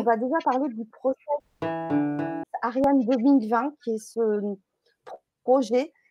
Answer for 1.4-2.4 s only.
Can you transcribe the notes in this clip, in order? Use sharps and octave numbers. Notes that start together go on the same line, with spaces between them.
E3
D3
E3